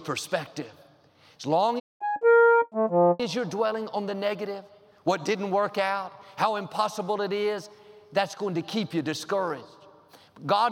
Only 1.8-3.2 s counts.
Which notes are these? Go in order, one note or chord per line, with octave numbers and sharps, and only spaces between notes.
G#5
A#4
A3
F3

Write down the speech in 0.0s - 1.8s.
perspective. As long